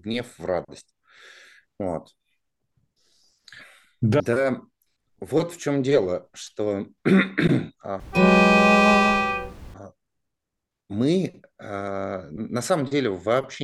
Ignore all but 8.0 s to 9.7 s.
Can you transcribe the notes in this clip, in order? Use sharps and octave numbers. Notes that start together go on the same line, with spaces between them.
F#3 G#3 G4 B4 D#7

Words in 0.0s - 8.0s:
гнев в радость. Вот. Да. да. Вот в чем дело, что